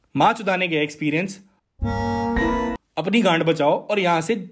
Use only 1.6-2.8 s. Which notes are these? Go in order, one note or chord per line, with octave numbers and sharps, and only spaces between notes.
G2 A#2 A#3 C#4
C4 E4 B4 A5 A#6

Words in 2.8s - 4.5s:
अपनी गांड बचाओ और यहाँ से